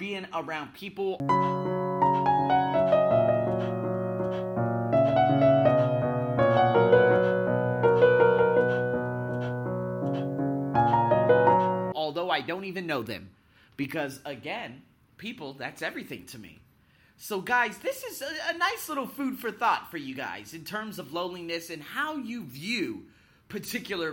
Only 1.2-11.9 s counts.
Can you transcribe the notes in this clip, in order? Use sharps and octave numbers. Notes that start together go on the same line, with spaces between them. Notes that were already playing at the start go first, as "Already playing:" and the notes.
Already playing: C#3
F#3 B5
F#3
C#3 A#5
G#5
C#3
F#5
F#3 E5
D#5
A#2 E5
D#5
F#3
F#3
F#3
A#2
C#3 E5
E5
F#5
C#3
E5
B2 D#5
B2
A#2 C#5
F#5
F#3 A#4
B4
F#3
B2
F#3 A#4
B4
F#3 A#4
A#4
B2 B4
B2
B2
F#3
C#3
C#3
A#2 G#5
A#5
F#3 D#5
B4
F#3 A#5